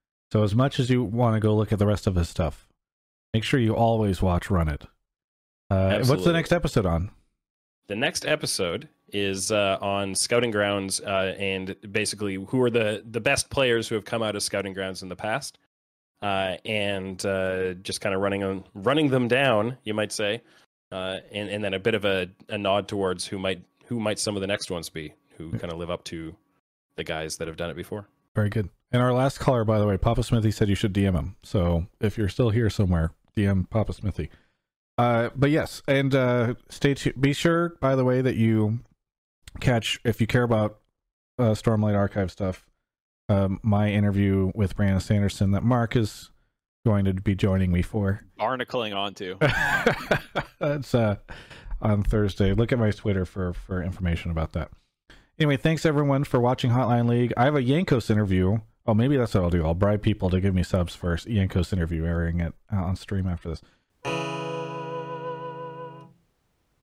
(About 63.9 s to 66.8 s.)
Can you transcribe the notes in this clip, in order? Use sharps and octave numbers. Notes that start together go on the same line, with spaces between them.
C#3 E3 B4